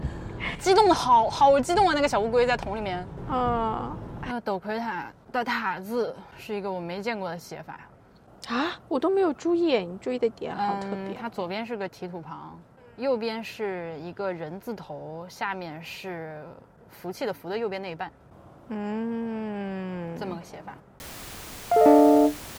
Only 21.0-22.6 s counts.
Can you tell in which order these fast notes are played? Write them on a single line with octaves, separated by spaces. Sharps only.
F5 A4 D#5 D4